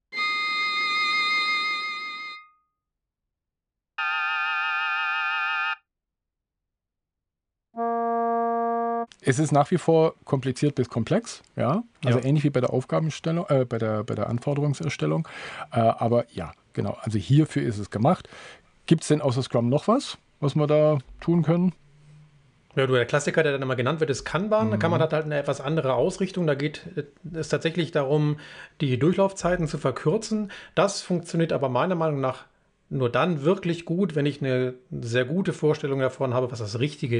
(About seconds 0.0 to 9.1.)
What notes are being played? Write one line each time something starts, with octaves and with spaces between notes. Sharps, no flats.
D#6 C7
G5 A5 D#6 F6
A#3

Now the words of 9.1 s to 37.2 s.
Es ist nach wie vor kompliziert bis komplex, ja. Also ja. ähnlich wie bei der Aufgabenstellung, äh, bei, der, bei der Anforderungserstellung. Äh, aber ja, genau. Also hierfür ist es gemacht. Gibt es denn außer Scrum noch was, was wir da tun können? Ja, der Klassiker, der dann immer genannt wird, ist Kanban. Mhm. Da kann man halt eine etwas andere Ausrichtung. Da geht es tatsächlich darum, die Durchlaufzeiten zu verkürzen. Das funktioniert aber meiner Meinung nach nur dann wirklich gut, wenn ich eine sehr gute Vorstellung davon habe, was das Richtige